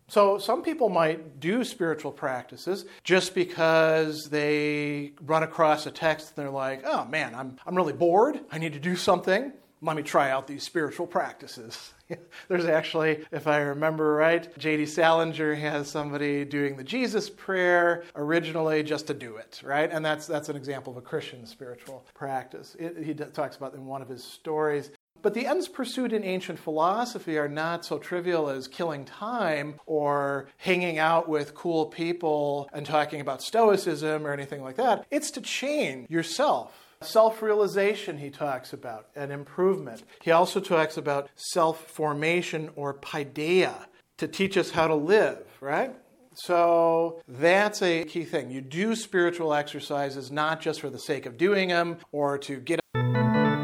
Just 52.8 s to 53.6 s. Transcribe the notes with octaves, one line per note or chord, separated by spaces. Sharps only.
B2 A4
A3 B4
D3 B4
A4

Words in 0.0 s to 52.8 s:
So, some people might do spiritual practices just because they run across a text and they're like, oh man, I'm, I'm really bored. I need to do something let me try out these spiritual practices. There's actually, if I remember right, J.D. Salinger has somebody doing the Jesus prayer originally just to do it, right? And that's, that's an example of a Christian spiritual practice. It, he talks about in one of his stories. But the ends pursued in ancient philosophy are not so trivial as killing time or hanging out with cool people and talking about Stoicism or anything like that. It's to change yourself Self realization, he talks about, and improvement. He also talks about self formation or paideia, to teach us how to live, right? So that's a key thing. You do spiritual exercises not just for the sake of doing them or to get